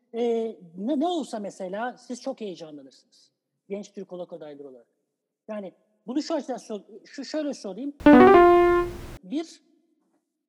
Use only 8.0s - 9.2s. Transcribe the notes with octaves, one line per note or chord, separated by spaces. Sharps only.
D4
B3
F#4
G4
F4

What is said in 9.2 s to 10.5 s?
Bir,